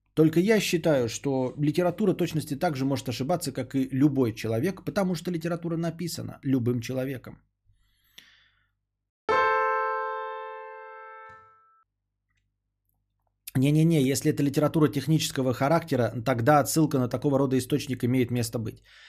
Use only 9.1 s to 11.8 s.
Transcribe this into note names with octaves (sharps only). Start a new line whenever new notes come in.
A4 C5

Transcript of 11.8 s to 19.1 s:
Не-не-не, если это литература технического характера, тогда отсылка на такого рода источник имеет место быть.